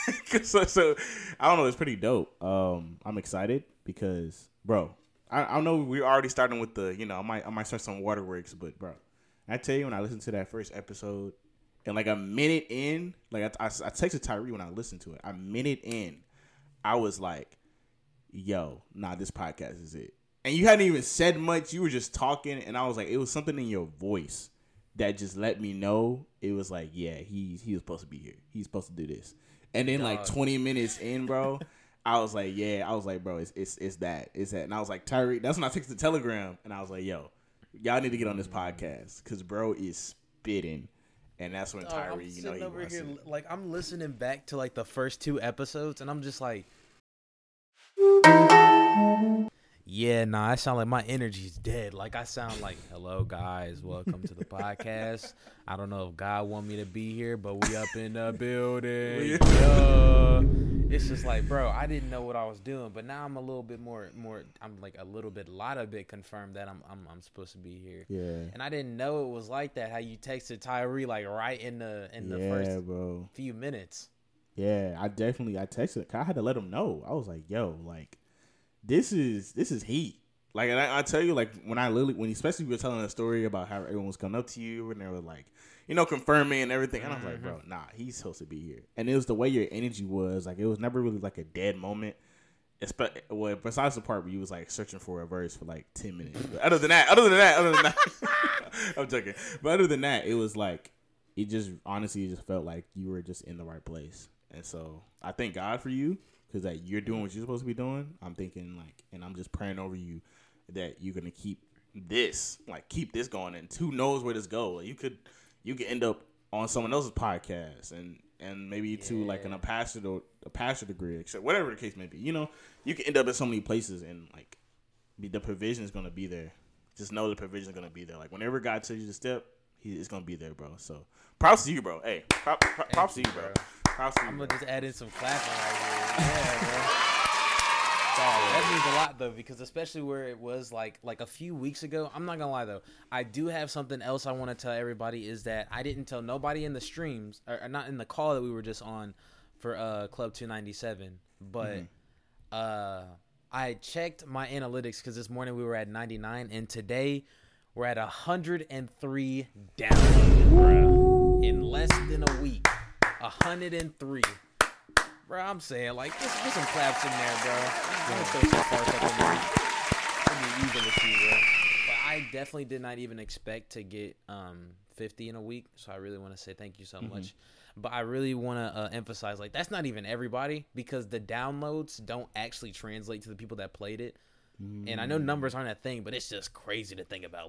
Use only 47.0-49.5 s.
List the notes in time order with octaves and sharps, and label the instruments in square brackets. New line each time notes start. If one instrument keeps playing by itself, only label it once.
[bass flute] G4
[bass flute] E3 [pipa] D#4 E4
[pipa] F#4 A4 [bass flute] G#4
[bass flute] E4
G#3
A3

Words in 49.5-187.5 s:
yeah, nah, I sound like my energy's dead. Like I sound like, hello guys, welcome to the podcast. I don't know if God want me to be here, but we up in the building. Yeah. It's just like, bro, I didn't know what I was doing, but now I'm a little bit more, more. I'm like a little bit, a lot of bit confirmed that I'm, I'm, I'm supposed to be here. Yeah. And I didn't know it was like that. How you texted Tyree like right in the in the yeah, first bro. few minutes. Yeah, I definitely I texted. I had to let him know. I was like, "Yo, like, this is this is heat." Like, and I, I tell you, like, when I literally, when especially we were telling a story about how everyone was coming up to you and they were like, you know, confirming and everything, and I was like, mm-hmm. "Bro, nah, he's supposed to be here." And it was the way your energy was. Like, it was never really like a dead moment. Espe- well, besides the part where you was like searching for a verse for like ten minutes. But other than that, other than that, other than that, I'm joking. But other than that, it was like it just honestly just felt like you were just in the right place. And so I thank God for you because like you're doing what you're supposed to be doing. I'm thinking like, and I'm just praying over you that you're gonna keep this, like, keep this going, and who knows where this go. Like, you could, you could end up on someone else's podcast, and and maybe to like an a pastor a pastor degree, except whatever the case may be. You know, you can end up in so many places, and like, be, the provision is gonna be there. Just know the provision is gonna be there. Like whenever God tells you to step, He is gonna be there, bro. So props to you, bro. Hey, prop, prop, props to you, you, bro. bro. Props to you. I'm gonna just add in some clapping right here. Yeah, bro. Dog, that means a lot though, because especially where it was like like a few weeks ago. I'm not gonna lie though, I do have something else I want to tell everybody is that I didn't tell nobody in the streams or, or not in the call that we were just on for uh Club 297, but uh I checked my analytics because this morning we were at 99 and today we're at 103 downloaded, bro. In less than a week, 103. Bro, I'm saying like just get some claps in there, bro. I'm gonna throw some farts up in there. I'll be with you, bro. But I definitely did not even expect to get um 50 in a week, so I really want to say thank you so much. But I really want to uh, emphasize like that's not even everybody because the downloads don't actually translate to the people that played it. And I know numbers aren't a thing, but it's just crazy to think about.